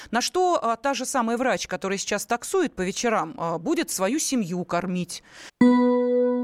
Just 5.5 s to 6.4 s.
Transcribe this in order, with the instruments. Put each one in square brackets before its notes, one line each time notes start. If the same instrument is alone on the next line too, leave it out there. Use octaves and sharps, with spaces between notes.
[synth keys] B3 B4